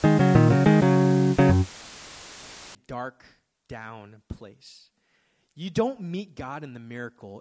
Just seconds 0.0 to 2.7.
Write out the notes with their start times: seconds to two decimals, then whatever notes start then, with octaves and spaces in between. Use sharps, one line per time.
0.04 D#3 G#3
0.19 C#3 F#3
0.35 A#2 D#3
0.50 C#3 F#3
0.66 D#3 G#3
0.82 C#3 F#3
1.39 C#3 F#3
1.49 F#2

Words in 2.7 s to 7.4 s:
dark, down place. You don't meet God in the miracle